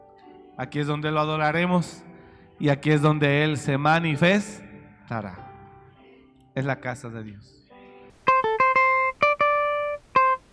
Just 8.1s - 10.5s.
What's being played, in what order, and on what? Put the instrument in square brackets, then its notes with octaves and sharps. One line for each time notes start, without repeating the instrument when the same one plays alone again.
[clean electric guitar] C5
A4
C5
C5
D5
D5
C5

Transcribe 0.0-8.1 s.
Aquí es donde lo adoraremos y aquí es donde Él se manifestará. Es la casa de Dios.